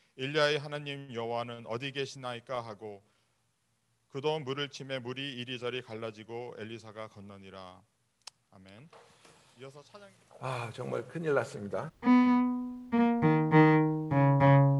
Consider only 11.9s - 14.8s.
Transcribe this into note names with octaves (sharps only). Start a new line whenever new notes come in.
B3
A#3
D#3
D#3
C#3
C#3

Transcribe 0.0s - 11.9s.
일리야의 하나님 여호와는 어디 계시나이까 하고 그도 물을 치매 물이 이리저리 갈라지고 엘리사가 건너니라 아멘. 이어서 차장 아 정말 큰일 났습니다.